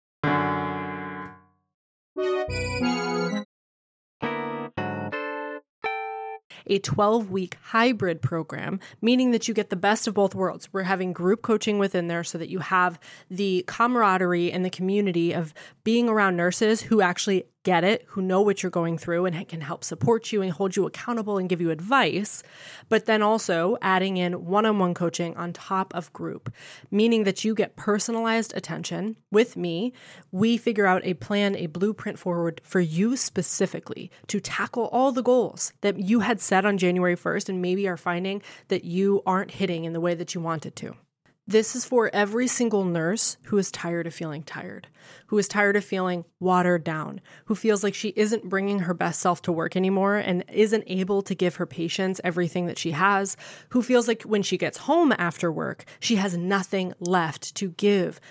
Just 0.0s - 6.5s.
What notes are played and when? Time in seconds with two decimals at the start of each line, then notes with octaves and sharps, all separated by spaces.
0.24 F#2 D3
2.16 D4 F#4 D#5
2.47 B1 F#2 B4 D7 D#7
2.79 F3 B3 G#4 F6 C#7
3.29 G#3 C4 B6
4.22 D3 A#3 B3 E4 A#4
4.78 G#2 D3 F#3 F#4
5.12 D4 A4 C5
5.84 A4 G5